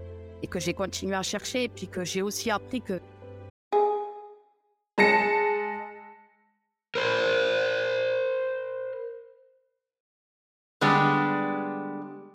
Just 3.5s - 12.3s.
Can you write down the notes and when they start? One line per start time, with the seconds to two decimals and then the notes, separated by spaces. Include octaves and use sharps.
3.72 G#4
4.98 G#3 A5 A#6 C#7
6.95 A#4 C5
10.81 D3 G3 G#3 B3 D4 G4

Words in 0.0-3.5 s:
et que j'ai continué à chercher. Et puis que j'ai aussi appris que,